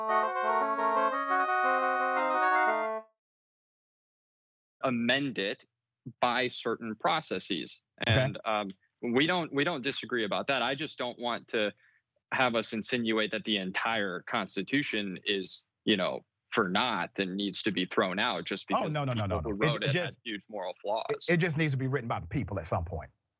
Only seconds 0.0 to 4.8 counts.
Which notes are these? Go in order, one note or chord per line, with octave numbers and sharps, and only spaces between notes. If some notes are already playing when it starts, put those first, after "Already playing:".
Already playing: A3
F#4 D#5
C5
F#4
C5
A3 A#4
C#4
A3 A#4
C#4 C5
C#4 D#5
F#4
D#5
F#4
C4
F#4
C4
D#4 F5
F#4 D#5
C#5
D#4 F5
A3 F5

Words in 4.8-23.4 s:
amend it by certain processes. And um, we don't we don't disagree about that. I just don't want to have us insinuate that the entire Constitution is you know for naught and needs to be thrown out just Oh, because no, no, no, no, people no. wrote it it, just- huge moral flaws. It just needs to be written by the people at some point.